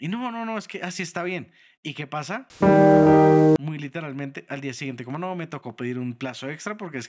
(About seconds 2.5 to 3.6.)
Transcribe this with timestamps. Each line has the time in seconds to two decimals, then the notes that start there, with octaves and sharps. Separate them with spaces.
2.62 D#3 G3
3.03 D#4 G4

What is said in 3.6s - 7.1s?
Muy literalmente al día siguiente, como no, me tocó pedir un plazo extra porque es